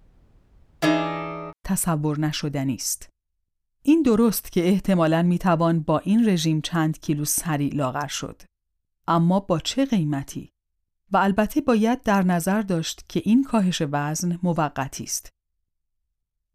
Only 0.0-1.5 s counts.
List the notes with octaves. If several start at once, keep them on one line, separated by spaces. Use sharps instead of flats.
E3 D4 D#4 G#4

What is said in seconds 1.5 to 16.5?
تصور نشدنی است. این درست که احتمالاً می توان با این رژیم چند کیلو سریع لاغر شد. اما با چه قیمتی؟ و البته باید در نظر داشت که این کاهش وزن موقتی است.